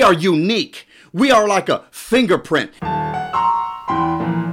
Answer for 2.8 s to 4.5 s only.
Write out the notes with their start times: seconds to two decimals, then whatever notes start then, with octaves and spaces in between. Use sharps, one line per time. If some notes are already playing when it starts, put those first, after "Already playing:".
2.82 D#1 A5
3.14 F#5
3.33 A#5 C6 C#6 E6
3.88 E2 E3 G5 B5 C6
4.20 A#2 E3 F3 A#3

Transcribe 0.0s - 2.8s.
are unique. We are like a fingerprint.